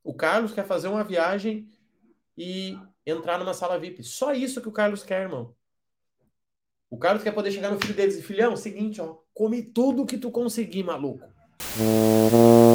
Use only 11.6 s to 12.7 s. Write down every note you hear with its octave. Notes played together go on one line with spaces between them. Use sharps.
A2
A#2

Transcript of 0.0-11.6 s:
O Carlos quer fazer uma viagem e entrar numa sala VIP. Só isso que o Carlos quer, irmão. O Carlos quer poder chegar no filho deles e filhão, seguinte, ó, come tudo que tu conseguir, maluco.